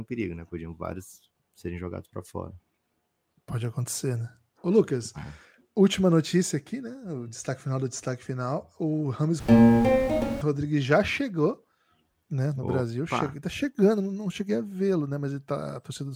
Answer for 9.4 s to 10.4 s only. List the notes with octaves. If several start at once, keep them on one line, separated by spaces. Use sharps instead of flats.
A#2
C4
D#4
C#4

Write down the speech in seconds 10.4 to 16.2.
Rodrigues já chegou né, no Opa. Brasil. Chega, tá chegando, não- cheguei a vê-lo, né? Mas ele tá, a torcida do